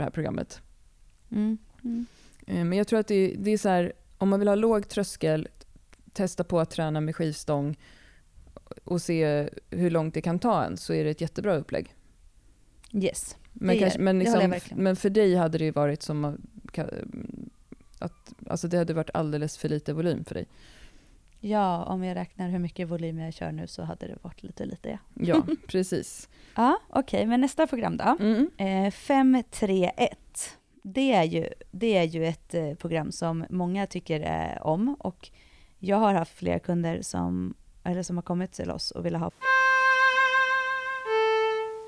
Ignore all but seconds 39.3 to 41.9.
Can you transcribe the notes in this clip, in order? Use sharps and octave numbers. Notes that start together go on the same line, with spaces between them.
C5
A4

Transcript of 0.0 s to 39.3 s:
här programmet. Mm. Mm. Eh, Men jag tror att det, det är så här, om man vill ha låg tröskel, testa på att träna med skivstång och se hur långt det kan ta en, så är det ett jättebra upplägg. Yes. Men, Det kanske, men, liksom, men för dig hade det ju varit som att, alltså det hade varit alldeles för lite volym för dig. Ja, om jag räknar hur mycket volym jag kör nu så hade det varit lite lite. Ja, Ja, precis. ja okej, men nästa program då? Mm. Eh, 531. Det är ju, det är ju ett eh, program som många tycker eh, om och jag har haft flera kunder som, eller som har kommit till oss och vill ha